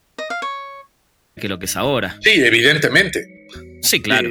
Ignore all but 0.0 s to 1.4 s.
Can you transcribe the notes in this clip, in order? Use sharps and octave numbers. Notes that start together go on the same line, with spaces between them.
D#5
F5
C#5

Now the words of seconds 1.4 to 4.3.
que lo que es ahora. Sí, evidentemente. Sí, claro.